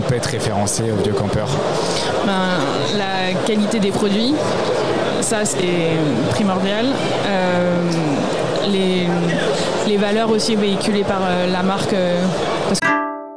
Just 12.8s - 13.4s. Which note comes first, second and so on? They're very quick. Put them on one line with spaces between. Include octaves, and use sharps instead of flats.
E4 G4 D4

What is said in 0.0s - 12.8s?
peut être référencé au biocampeur ben, La qualité des produits, ça c'est primordial. Les, valeurs aussi véhiculées par la marque parce